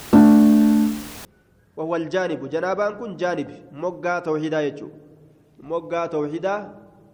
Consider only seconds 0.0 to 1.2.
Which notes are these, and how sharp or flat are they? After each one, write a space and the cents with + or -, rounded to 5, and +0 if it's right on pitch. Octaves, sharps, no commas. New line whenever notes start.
A3 +0 D4 +0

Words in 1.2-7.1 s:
وهو الجانب جنابان كن جانب مقا توحيدا يجو مقا توحيدا